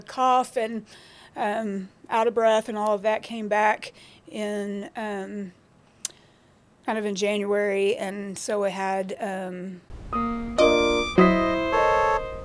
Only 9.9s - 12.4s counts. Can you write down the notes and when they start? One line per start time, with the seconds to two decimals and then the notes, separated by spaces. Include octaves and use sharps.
10.13 A#3 D#6
10.58 A#3 D4 F4 D#5 D6
11.18 F#3 E4 C5 D#5 D#6 B6
11.72 A4 A#4 C#5 D#5